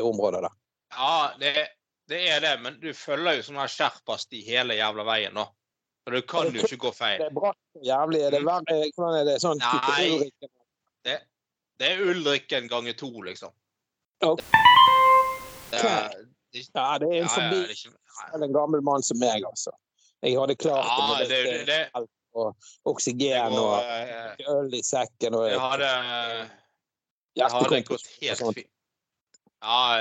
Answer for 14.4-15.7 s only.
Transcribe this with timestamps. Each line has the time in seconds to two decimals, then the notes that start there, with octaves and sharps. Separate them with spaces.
14.54 A5
14.65 B5
14.76 C6
14.88 C5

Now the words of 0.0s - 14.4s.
området der. Ja, det, det er det, men du følger jo sånn her skjerpast i hele jævla veien, nå. Så du kan jo ikke gå feil. Det er bratt og jævlig. Er det, Mm. verre- hvordan er det sånn type Nei. Ulriken? Det, det er Ulrikken ganger to, liksom. Ok.